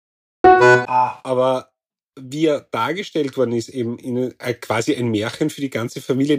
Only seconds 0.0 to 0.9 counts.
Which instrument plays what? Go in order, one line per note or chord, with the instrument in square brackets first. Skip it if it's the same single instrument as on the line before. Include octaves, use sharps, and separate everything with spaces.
[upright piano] F#4
[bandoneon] B2 B4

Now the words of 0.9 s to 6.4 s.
Ah, aber wie er dargestellt worden ist, eben in, äh, quasi ein Märchen für die ganze Familie.